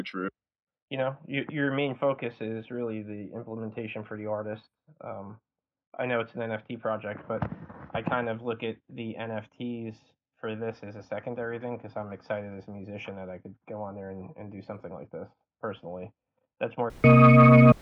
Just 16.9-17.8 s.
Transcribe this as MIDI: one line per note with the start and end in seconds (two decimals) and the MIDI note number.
17.04 17.72 48
17.04 17.72 58
17.04 17.72 75
17.04 17.72 85
17.04 17.72 87